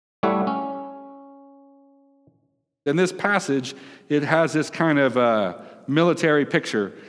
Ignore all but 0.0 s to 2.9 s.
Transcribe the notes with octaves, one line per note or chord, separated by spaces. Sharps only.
G3 A3 E4 C#5 E5 F#5
C#4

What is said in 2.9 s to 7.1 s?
In this passage, it has this kind of uh, military picture.